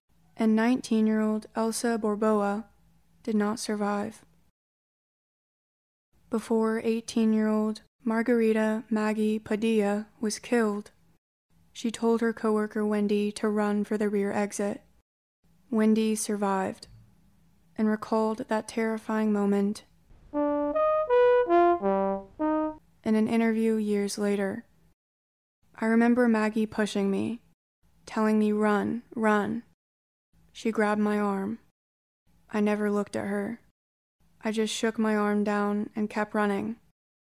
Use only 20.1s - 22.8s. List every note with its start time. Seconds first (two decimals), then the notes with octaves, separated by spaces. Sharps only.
20.34 D4
20.74 D#5
21.09 B4
21.48 F4
21.82 G3
22.40 D#4